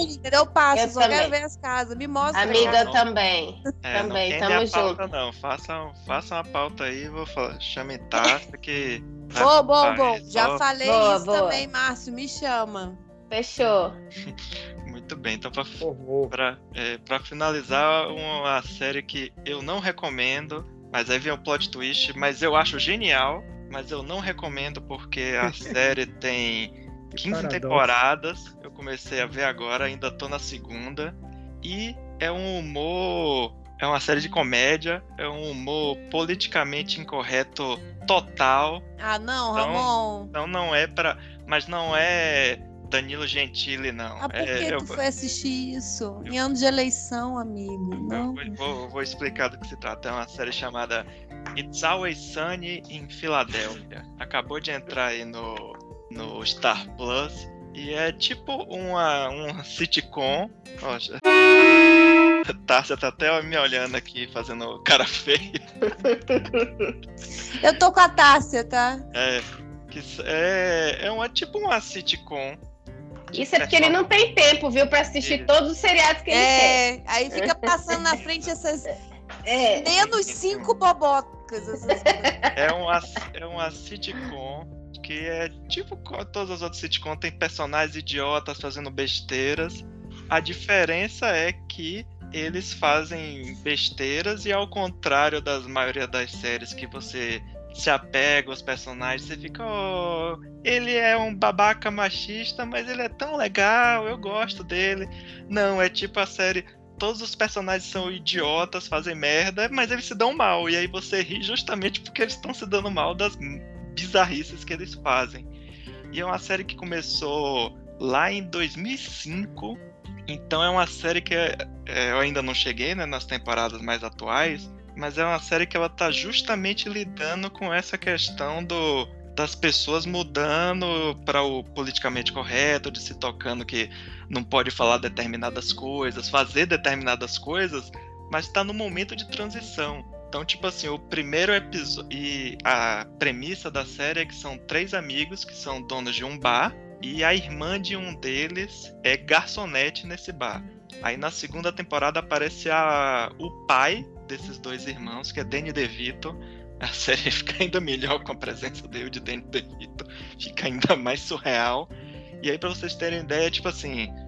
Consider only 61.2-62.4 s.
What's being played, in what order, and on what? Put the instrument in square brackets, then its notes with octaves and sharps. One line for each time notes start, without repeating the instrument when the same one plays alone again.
[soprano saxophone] D#4 [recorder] F#4
[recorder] E4